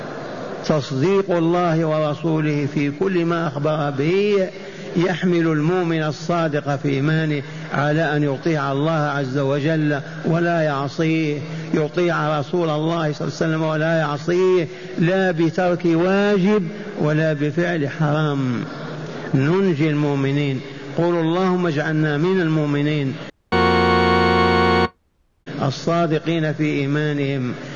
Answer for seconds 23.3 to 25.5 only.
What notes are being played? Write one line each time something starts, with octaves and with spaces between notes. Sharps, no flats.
F2 A#3 F#4 C#6